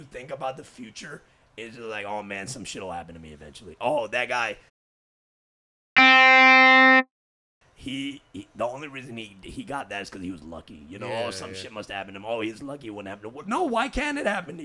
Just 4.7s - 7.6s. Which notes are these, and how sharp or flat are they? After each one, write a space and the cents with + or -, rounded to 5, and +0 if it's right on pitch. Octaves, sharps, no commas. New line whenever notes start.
C4 -5